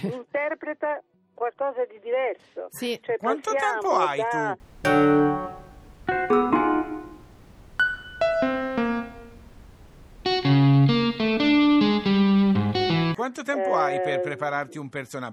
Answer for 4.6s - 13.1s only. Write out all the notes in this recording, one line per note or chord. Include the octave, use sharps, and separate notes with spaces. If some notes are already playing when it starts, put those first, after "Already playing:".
D3 F#3 F#5 G5
F#4 C5
B3 G#4 E6
D#4 F4 F#4 F#5 G#5
F#6
E5
C4
A#3
F#4
C#3
A#3
A3
D4
G#3
G3
G#2
F#4
E3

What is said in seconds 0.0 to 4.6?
interpreta qualcosa di diverso. Sì. Cioè, Quanto tempo hai da, tu?